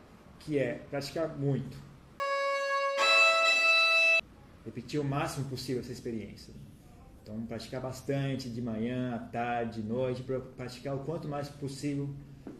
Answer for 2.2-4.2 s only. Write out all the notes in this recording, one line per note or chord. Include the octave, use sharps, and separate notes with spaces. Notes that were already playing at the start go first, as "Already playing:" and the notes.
Already playing: C#5
E5
E5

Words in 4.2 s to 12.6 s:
repetir o máximo possível essa experiência. Então, praticar bastante de manhã, à tarde, de noite, praticar o quanto mais possível